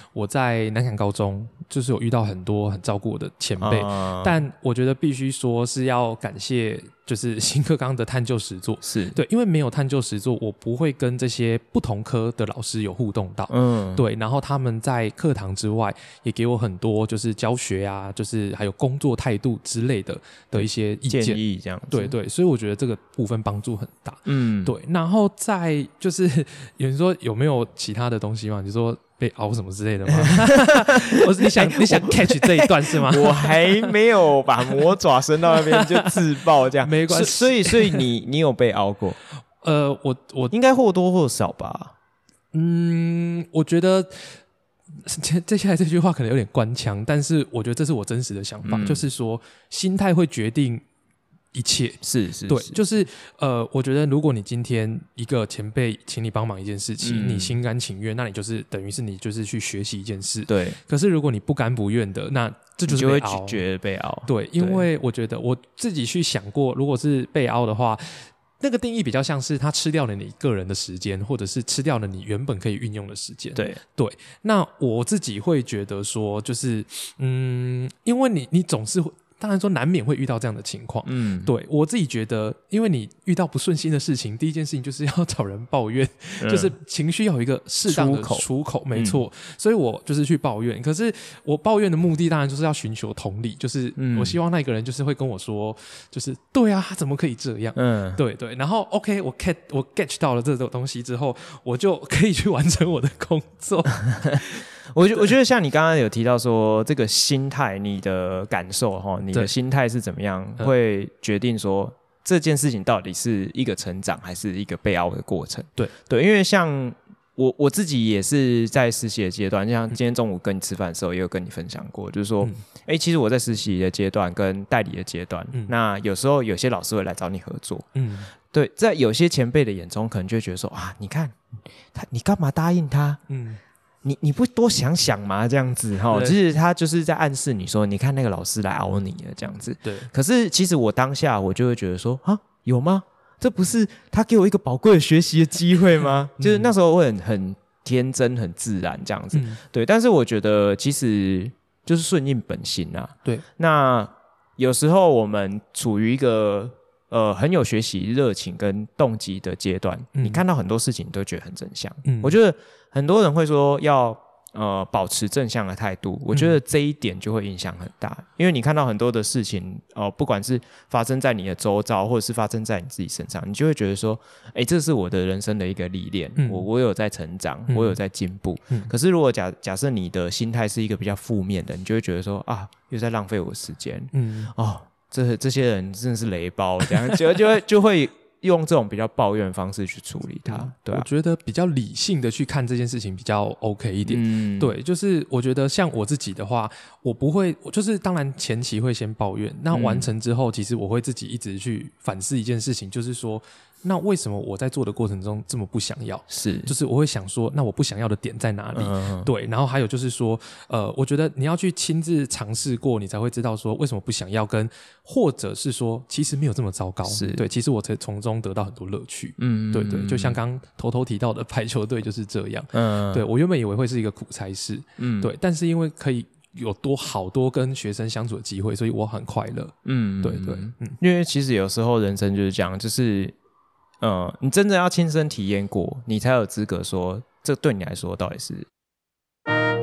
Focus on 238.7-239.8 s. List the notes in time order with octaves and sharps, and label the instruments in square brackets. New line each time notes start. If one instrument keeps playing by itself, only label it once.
[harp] D#1 A#2 [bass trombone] D#4 [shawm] A#4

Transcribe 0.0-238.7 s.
我在南港高中，就是有遇到很多很照顾我的前辈，啊、但我觉得必须说是要感谢。就是 新课纲的探究实作是对，因为没有探究实作，我不会跟这些不同科的老师有互动到。嗯，对。然后他们在课堂之外也给我很多，就是教学啊，就是还有工作态度之类的的一些意见。建议这样。对对，所以我觉得这个部分帮助很大。嗯，对。然后在就是有人说有没有其他的东西吗？你说。被熬什么之类的吗？我是你想你想 catch 这一段是吗？我还没有把魔爪伸到那边就自爆这样， 没关系。所以所以你你有被熬过？呃，我我应该或多或少吧。嗯，我觉得接接下来这句话可能有点官腔，但是我觉得这是我真实的想法，嗯、就是说心态会决定。一切是是，是，对，就是呃，我觉得如果你今天一个前辈请你帮忙一件事情，嗯、你心甘情愿，那你就是等于是你就是去学习一件事。对。可是如果你不甘不愿的，那这就是被凹，就会被熬。对，因为我觉得我自己去想过，如果是被熬的话，那个定义比较像是他吃掉了你个人的时间，或者是吃掉了你原本可以运用的时间。对对。那我自己会觉得说，就是嗯，因为你你总是会。当然说难免会遇到这样的情况，嗯，对，我自己觉得，因为你遇到不顺心的事情，第一件事情就是要找人抱怨，嗯、就是情绪要有一个适当的出口，没错，嗯、所以我就是去抱怨。可是我抱怨的目的当然就是要寻求同理，就是我希望那个人就是会跟我说，就是对啊，他怎么可以这样？嗯，对对。然后 OK，我 get 我 get 到了这种东西之后，我就可以去完成我的工作。我觉我觉得像你刚刚有提到说这个心态，你的感受哈，你的心态是怎么样，会决定说这件事情到底是一个成长还是一个被凹的过程？对。对，因为像我我自己也是在实习的阶段，像今天中午跟你吃饭的时候，也有跟你分享过，就是说，哎、嗯，其实我在实习的阶段跟代理的阶段，嗯、那有时候有些老师会来找你合作，嗯，对，在有些前辈的眼中，可能就会觉得说啊，你看他，你干嘛答应他？嗯。你你不多想想吗？这样子哈，其实他就是在暗示你说，你看那个老师来熬你了，这样子。对。可是其实我当下我就会觉得说，啊，有吗？这不是他给我一个宝贵的学习的机会吗？就是那时候我很很天真、很自然这样子。对。但是我觉得其实就是顺应本心啊。对。那有时候我们处于一个。呃，很有学习热情跟动机的阶段，嗯、你看到很多事情都觉得很正向。嗯，我觉得很多人会说要呃保持正向的态度，我觉得这一点就会影响很大，嗯、因为你看到很多的事情哦、呃，不管是发生在你的周遭，或者是发生在你自己身上，你就会觉得说，哎，这是我的人生的一个历练，嗯、我我有在成长，我有在进步。嗯、可是如果假假设你的心态是一个比较负面的，你就会觉得说啊，又在浪费我时间。嗯，哦。这这些人真的是雷包，这样就就会就会用这种比较抱怨的方式去处理他。嗯、对、啊，我觉得比较理性的去看这件事情比较 OK 一点。嗯，对，就是我觉得像我自己的话，我不会，就是当然前期会先抱怨，那完成之后，其实我会自己一直去反思一件事情，就是说。那为什么我在做的过程中这么不想要？是，就是我会想说，那我不想要的点在哪里？嗯、对，然后还有就是说，呃，我觉得你要去亲自尝试过，你才会知道说为什么不想要，跟或者是说其实没有这么糟糕。是对，其实我才从中得到很多乐趣。嗯，对对，就像刚刚偷偷提到的排球队就是这样。嗯，对我原本以为会是一个苦差事。嗯，对，但是因为可以有多好多跟学生相处的机会，所以我很快乐。嗯，对对，嗯，因为其实有时候人生就是这样，就是。嗯，你真的要亲身体验过，你才有资格说这对你来说到底是